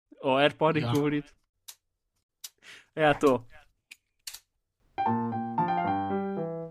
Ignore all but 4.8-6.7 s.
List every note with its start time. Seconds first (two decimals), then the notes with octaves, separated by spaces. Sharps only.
4.98 G5
5.06 A#2 A5
5.32 A#2 G5
5.58 F3 A5
5.68 G5
5.77 F5
5.84 G2 G5
6.10 G3
6.37 E3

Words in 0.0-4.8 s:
O AirPodih ja. govoriti. Ja, to.